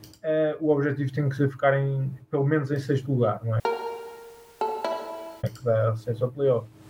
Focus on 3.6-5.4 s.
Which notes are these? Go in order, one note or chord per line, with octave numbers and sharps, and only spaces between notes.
A#4
A4
E4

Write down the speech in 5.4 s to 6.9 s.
Que dá acesso ao playoff.